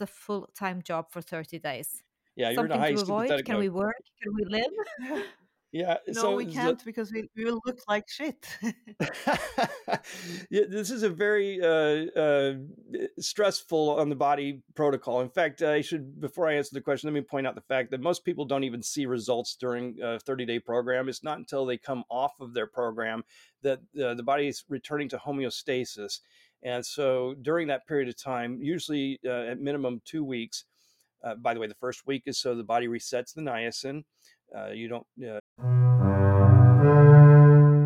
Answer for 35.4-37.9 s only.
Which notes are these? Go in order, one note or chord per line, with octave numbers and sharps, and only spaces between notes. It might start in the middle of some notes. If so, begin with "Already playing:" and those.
B2
G2
B2
D3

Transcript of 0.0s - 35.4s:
a full time job for 30 days. Yeah, you're in a high avoid? Can we work? Can we live? Yeah, No, so we can't because we, we will look like shit. yeah, this is a very uh, uh, stressful on the body protocol. In fact, I should before I answer the question, let me point out the fact that most people don't even see results during a 30 day program. It's not until they come off of their program that uh, the body is returning to homeostasis. And so during that period of time, usually uh, at minimum two weeks, uh, by the way, the first week is so the body resets the niacin. Uh, you don't, uh,